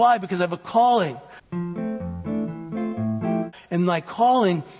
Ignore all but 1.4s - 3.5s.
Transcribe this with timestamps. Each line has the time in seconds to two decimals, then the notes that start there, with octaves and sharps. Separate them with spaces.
1.52 F3
1.76 A3 C4
2.00 F2
2.25 E3 A3 D4
2.48 E3
2.72 A3 C4 F4
2.97 A2
3.21 F3 A3 E4 G4